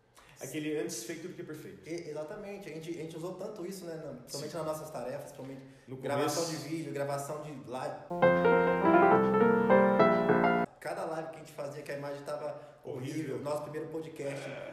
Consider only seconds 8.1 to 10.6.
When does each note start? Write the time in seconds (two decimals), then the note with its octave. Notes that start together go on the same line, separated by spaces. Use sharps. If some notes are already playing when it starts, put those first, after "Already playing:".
Already playing: F3
8.22 F2 C5
8.45 A#4
8.52 C4
8.67 C5
8.81 G3 E4
8.94 F4
9.02 G4
9.11 C2 A4
9.34 A4
9.40 A#3 A#4
9.70 G3 C5
9.99 A#1 E5
10.29 A#1
10.44 F5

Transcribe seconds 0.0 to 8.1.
Aquele antes feito do que perfeito. E, exatamente. A gente, a gente usou tanto isso, né? Principalmente nas nossas tarefas, principalmente no gravação começo. de vídeo, gravação de live.